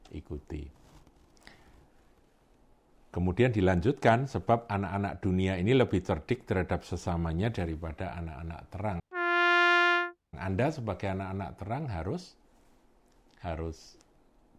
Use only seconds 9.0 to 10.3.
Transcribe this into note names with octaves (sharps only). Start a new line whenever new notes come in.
F4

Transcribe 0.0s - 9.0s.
ikuti. Kemudian dilanjutkan sebab anak-anak dunia ini lebih cerdik terhadap sesamanya daripada anak-anak terang.